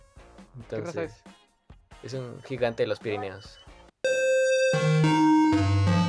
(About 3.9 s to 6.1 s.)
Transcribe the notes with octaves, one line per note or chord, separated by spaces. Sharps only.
C5
D#3
D#4
G2
F3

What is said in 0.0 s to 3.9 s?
¿Qué raza Entonces, es un gigante de los Pirineos.